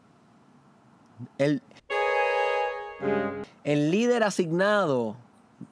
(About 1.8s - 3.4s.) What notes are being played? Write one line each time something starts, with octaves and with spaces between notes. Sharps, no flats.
G#4 A#4 B4 C#5 D#5 G#5
G2 C#3 G#3